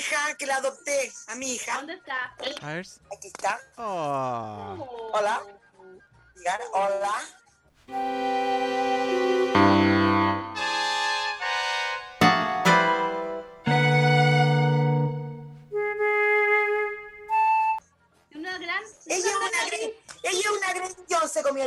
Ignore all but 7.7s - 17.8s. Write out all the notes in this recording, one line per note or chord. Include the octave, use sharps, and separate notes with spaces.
C4 G4 B4 G5
F#4
G2 E4
G#4 C5 D5 G#5 A5
B4 C5 D5 F#5 G#5 A#5
A#3 F#4 G#4 E5 F#5 A5
G3 E4 B4 C5 D5
D3 A#3 B4 F#5
G#4
G#4
A5